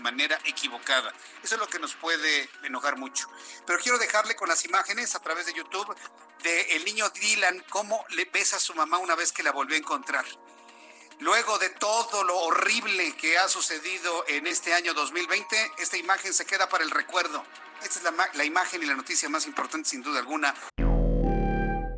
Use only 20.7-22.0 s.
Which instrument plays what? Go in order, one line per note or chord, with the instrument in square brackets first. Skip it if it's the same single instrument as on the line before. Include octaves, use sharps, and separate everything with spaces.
[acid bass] E1 [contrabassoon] A1
[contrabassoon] D1 [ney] G5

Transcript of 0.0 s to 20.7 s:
manera equivocada. Eso es lo que nos puede enojar mucho. Pero quiero dejarle con las imágenes a través de YouTube de el niño Dylan, cómo le besa a su mamá una vez que la volvió a encontrar. Luego de todo lo horrible que ha sucedido en este año 2020, esta imagen se queda para el recuerdo. Esta es la, la, imagen y la noticia más importante, sin duda alguna,